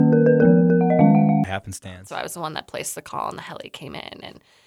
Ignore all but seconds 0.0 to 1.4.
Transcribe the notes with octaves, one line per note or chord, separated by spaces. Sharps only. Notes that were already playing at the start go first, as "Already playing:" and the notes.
Already playing: D#3 A#3 C#4 B4
A#4
B4
F3 B3 A#4
A#4
F#5
D#5
D#3 G#3 C#4 F5
F#5
F5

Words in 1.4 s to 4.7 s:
happenstance. So I was the one that placed the call, and the heli came in, and